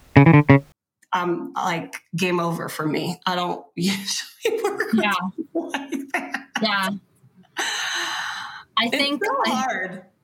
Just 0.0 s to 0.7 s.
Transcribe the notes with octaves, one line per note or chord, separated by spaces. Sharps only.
C#3
E3
D3
C#3